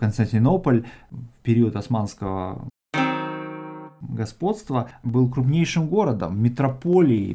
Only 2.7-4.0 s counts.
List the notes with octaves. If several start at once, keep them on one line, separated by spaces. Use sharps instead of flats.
D#3 F#3 C4